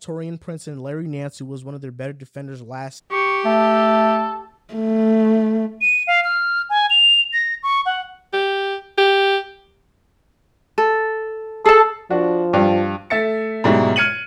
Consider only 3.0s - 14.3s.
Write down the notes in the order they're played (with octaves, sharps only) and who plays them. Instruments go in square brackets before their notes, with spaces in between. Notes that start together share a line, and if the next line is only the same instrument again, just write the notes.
[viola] G4 [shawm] C#6
[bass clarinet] A3 [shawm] A4
[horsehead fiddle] A3
[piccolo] D#7
F5
F6
G#5
F7
A#6
C#6
F#5
[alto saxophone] G4
G4
[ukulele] A4
[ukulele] G#4 A5 [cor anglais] A4
[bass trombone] F3 [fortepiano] D4 F#4
[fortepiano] G2 F4
[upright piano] A3 E5 A6 C#7
G#2 B2 F#3 G3 E4
F6 G#6 C#7 D#7 F#7